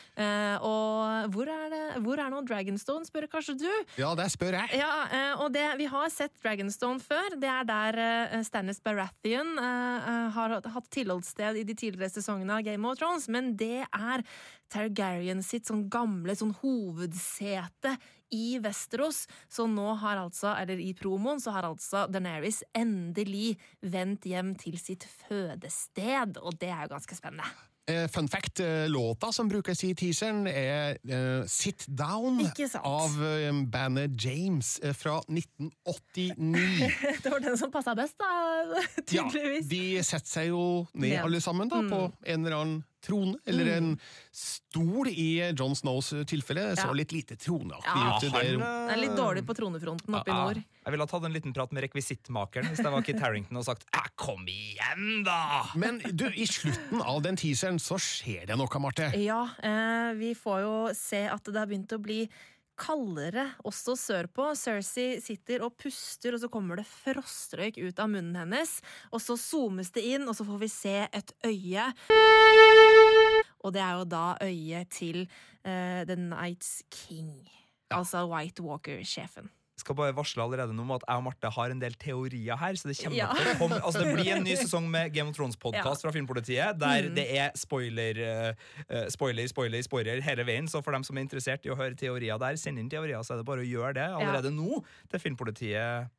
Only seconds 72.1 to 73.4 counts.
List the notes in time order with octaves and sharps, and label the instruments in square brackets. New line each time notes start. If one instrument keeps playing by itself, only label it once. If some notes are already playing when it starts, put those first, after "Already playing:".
Already playing: [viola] A4